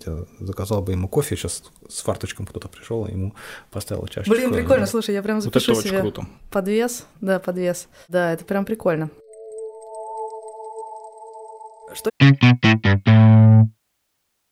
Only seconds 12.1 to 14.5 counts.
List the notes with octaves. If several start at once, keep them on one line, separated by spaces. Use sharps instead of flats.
C#3
B2
A2
G2
A2